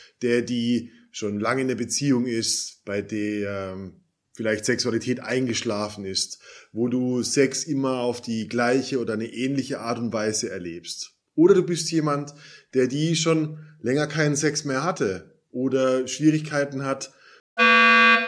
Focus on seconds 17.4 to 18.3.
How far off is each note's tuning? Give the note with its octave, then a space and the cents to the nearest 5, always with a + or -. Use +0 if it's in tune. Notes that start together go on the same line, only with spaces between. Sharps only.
A#3 -35 B4 +0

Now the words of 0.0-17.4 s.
der die schon lange in der Beziehung ist, bei der ähm, vielleicht Sexualität eingeschlafen ist, wo du Sex immer auf die gleiche oder eine ähnliche Art und Weise erlebst. Oder du bist jemand, der die schon länger keinen Sex mehr hatte oder Schwierigkeiten hat,